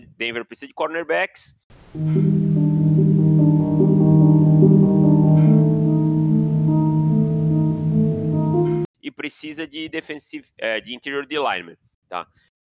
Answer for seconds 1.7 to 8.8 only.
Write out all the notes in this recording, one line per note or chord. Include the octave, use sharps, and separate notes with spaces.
D#3
G3
D#3
D4
D#3
G3
D#3
D4
D#3
G3
D#3
D4
D#3
G3
D#3
D4
D#3
A3
D#3
D#4
D#3
A3
D#3
D#4
D#3
A3
D#3
D#4
D#3
A3
D#3
D#4
F4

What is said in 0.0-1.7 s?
Denver precisa de cornerbacks